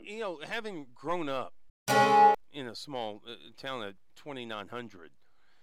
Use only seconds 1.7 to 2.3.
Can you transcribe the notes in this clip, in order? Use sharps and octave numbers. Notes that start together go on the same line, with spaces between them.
G#3 C#4 E4 A4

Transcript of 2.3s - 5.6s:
in a small uh, town of 2,900,